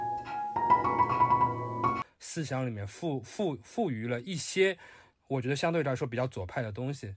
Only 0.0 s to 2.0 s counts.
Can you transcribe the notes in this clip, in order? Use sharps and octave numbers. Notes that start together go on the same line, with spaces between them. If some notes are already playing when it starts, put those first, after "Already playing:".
Already playing: G#5
A#5
B5
C#6
B5
C#6
B5
B5
B5
C#6